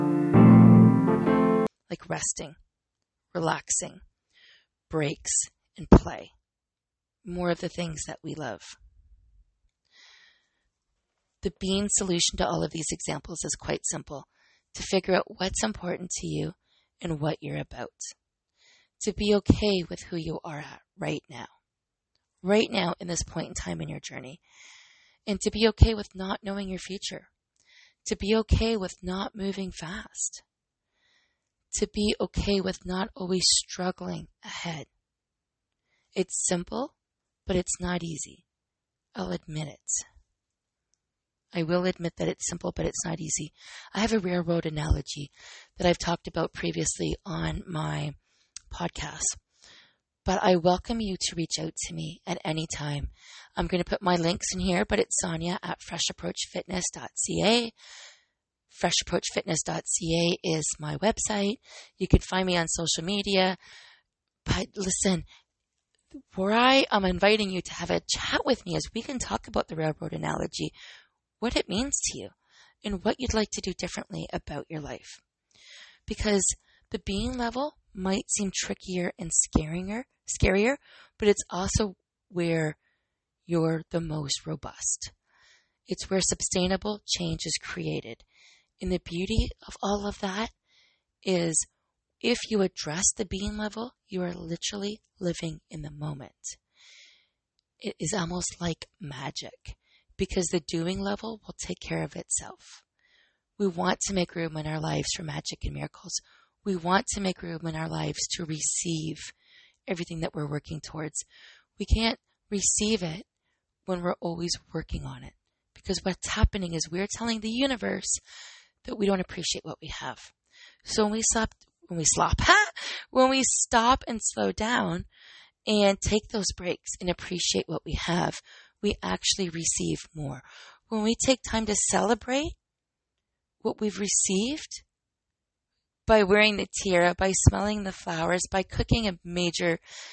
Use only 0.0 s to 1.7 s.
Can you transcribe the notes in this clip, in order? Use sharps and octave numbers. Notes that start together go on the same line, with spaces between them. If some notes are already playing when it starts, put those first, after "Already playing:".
Already playing: D3 F3
A#2 D#3 F3 G3 A3 C4
F3 A3
A3 C4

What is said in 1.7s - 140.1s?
like resting, relaxing, breaks, and play? More of the things that we love. The being solution to all of these examples is quite simple to figure out what's important to you and what you're about. To be okay with who you are at right now. Right now in this point in time in your journey. And to be okay with not knowing your future. To be okay with not moving fast. To be okay with not always struggling ahead. It's simple, but it's not easy. I'll admit it. I will admit that it's simple, but it's not easy. I have a railroad analogy that I've talked about previously on my podcast, but I welcome you to reach out to me at any time. I'm going to put my links in here, but it's Sonia at freshapproachfitness.ca. Freshapproachfitness.ca is my website. You can find me on social media. But listen, where I am inviting you to have a chat with me is we can talk about the railroad analogy what it means to you and what you'd like to do differently about your life. Because the being level might seem trickier and scarier, scarier, but it's also where you're the most robust. It's where sustainable change is created. And the beauty of all of that is if you address the being level, you are literally living in the moment. It is almost like magic because the doing level will take care of itself. We want to make room in our lives for magic and miracles. We want to make room in our lives to receive everything that we're working towards. We can't receive it when we're always working on it. Because what's happening is we're telling the universe that we don't appreciate what we have. So when we stop, when we slop, when we stop and slow down and take those breaks and appreciate what we have, we actually receive more. When we take time to celebrate what we've received by wearing the tiara, by smelling the flowers, by cooking a major